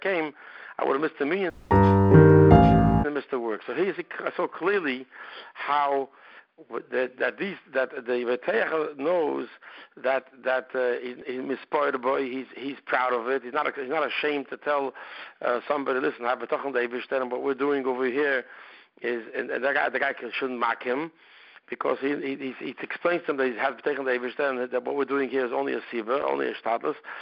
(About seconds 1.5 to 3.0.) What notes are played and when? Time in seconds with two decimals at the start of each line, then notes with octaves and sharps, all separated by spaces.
1.71 G2 A#5
2.11 D#3 G3
2.51 A1 F5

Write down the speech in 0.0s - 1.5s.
came I would have missed the minyan